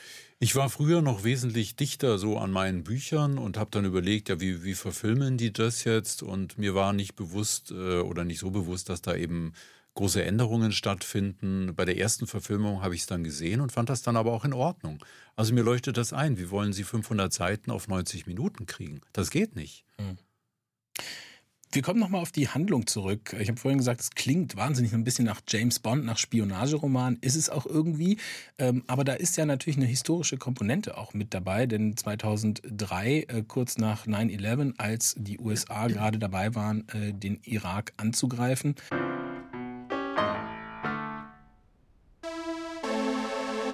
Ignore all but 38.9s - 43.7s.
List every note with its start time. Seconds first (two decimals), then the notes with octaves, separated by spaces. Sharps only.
38.91 C#3 E3 F3 B3 C4 D4
39.53 B2
39.90 C#4 G4
40.16 A1 F2 G#2 D#5 C6
40.34 A1
40.83 D3 A3 F6
42.23 E4
42.83 A3 C4 A4 C#5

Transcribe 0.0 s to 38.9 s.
Ich war früher noch wesentlich dichter so an meinen Büchern und habe dann überlegt, ja, wie, wie verfilmen die das jetzt? Und mir war nicht bewusst äh, oder nicht so bewusst, dass da eben große Änderungen stattfinden. Bei der ersten Verfilmung habe ich es dann gesehen und fand das dann aber auch in Ordnung. Also mir leuchtet das ein. Wie wollen Sie 500 Seiten auf 90 Minuten kriegen? Das geht nicht. Hm. Wir kommen nochmal auf die Handlung zurück. Ich habe vorhin gesagt, es klingt wahnsinnig ein bisschen nach James Bond, nach Spionageroman. Ist es auch irgendwie. Ähm, aber da ist ja natürlich eine historische Komponente auch mit dabei, denn 2003, äh, kurz nach 9-11, als die USA gerade dabei waren, äh, den Irak anzugreifen,